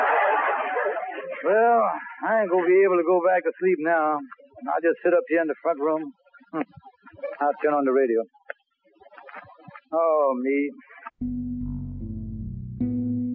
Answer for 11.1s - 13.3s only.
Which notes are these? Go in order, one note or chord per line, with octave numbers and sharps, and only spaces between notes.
F#1 B3
F#1
A2
B1
A2 B3